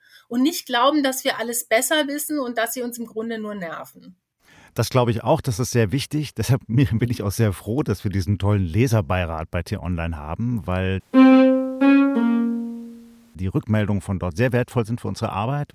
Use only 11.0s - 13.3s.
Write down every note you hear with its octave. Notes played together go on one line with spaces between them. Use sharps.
C4
C#4
A#3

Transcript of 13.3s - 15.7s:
die Rückmeldungen von dort sehr wertvoll sind für unsere Arbeit.